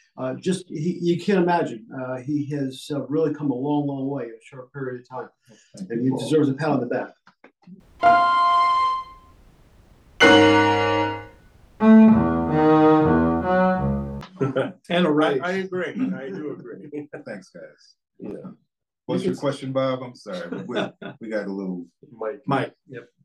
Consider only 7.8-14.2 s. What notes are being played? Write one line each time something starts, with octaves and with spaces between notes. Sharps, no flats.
F5 C6 F6
G#2 C#4 A#4 F#6 C7 F#7
A3
E2
D#3
E2
F#3
C#2